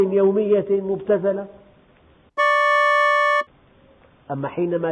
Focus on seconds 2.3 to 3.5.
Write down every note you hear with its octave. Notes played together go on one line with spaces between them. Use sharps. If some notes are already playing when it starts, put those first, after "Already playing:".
D5 C#6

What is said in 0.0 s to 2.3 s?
يومية مبتذلة.